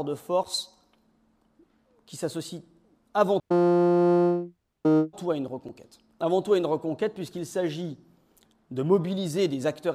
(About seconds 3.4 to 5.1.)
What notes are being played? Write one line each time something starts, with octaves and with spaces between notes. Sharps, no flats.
F3
D#3